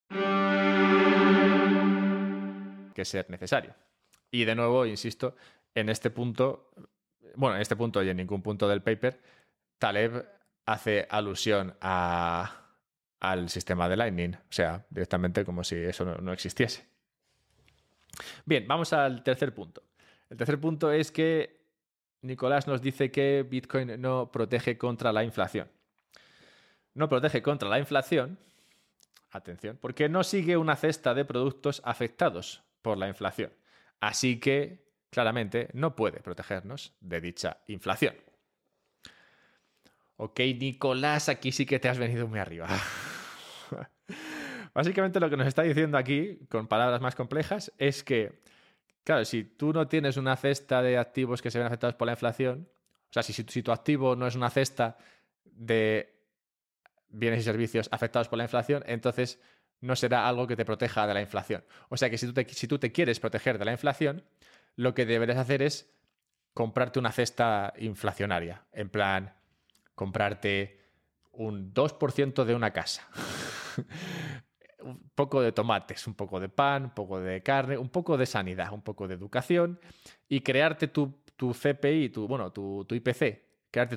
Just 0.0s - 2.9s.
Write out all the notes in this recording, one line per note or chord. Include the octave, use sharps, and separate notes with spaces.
G3 D4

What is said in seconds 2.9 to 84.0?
qué ser necesario. Y de nuevo, insisto, en este punto, bueno, en este punto y en ningún punto del paper, Taleb hace alusión al sistema de Lightning, o sea, directamente como si eso no existiese. Bien, vamos al tercer punto. El tercer punto es que Nicolás nos dice que Bitcoin no protege contra la inflación no protege contra la inflación, atención, porque no sigue una cesta de productos afectados por la inflación. Así que, claramente, no puede protegernos de dicha inflación. Ok, Nicolás, aquí sí que te has venido muy arriba. Básicamente lo que nos está diciendo aquí, con palabras más complejas, es que, claro, si tú no tienes una cesta de activos que se ven afectados por la inflación, o sea, si, si tu activo no es una cesta de bienes y servicios afectados por la inflación, entonces no será algo que te proteja de la inflación. O sea que si tú te, si tú te quieres proteger de la inflación, lo que deberías hacer es comprarte una cesta inflacionaria. En plan, comprarte un 2% de una casa. un poco de tomates, un poco de pan, un poco de carne, un poco de sanidad, un poco de educación y crearte tu, tu CPI, tu, bueno, tu, tu IPC, crearte